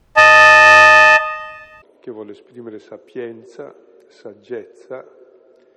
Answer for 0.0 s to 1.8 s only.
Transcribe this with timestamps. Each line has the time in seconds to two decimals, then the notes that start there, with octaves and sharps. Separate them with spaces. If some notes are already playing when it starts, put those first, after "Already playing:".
0.16 D#5 A5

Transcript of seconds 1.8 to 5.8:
che vuole esprimere sapienza, saggezza,